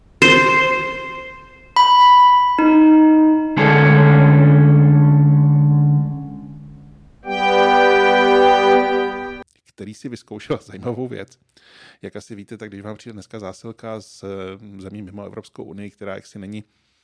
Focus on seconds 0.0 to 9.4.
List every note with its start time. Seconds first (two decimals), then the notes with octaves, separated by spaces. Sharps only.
0.22 C5
1.76 B5
2.59 D#4
3.57 D3 G#3 C#4 D4 G#4 A4
7.25 G3 B3 G4 G5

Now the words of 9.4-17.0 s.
který si vyzkoušel zajímavou věc. Jak asi víte, tak když vám přijde dneska zásilka z eh, zemí mimo Evropskou unii, která jaksi není